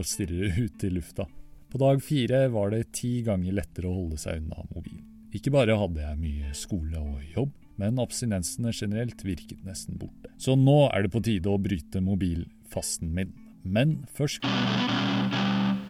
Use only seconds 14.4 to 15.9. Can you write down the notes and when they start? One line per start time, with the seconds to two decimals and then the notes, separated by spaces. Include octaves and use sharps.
14.44 B2 G3 C#4
14.55 B3
14.67 A3
14.77 B3
14.89 B2 G3 C#4
15.33 B2 G3 C#4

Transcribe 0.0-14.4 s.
å stirre ut i lufta. På dag fire var det ti ganger lettere å holde seg unna mobilen. Ikke bare hadde jeg mye skole og jobb, men abstinensene generelt virket nesten borte. Så nå er det på tide å bryte mobilfasten min. Men først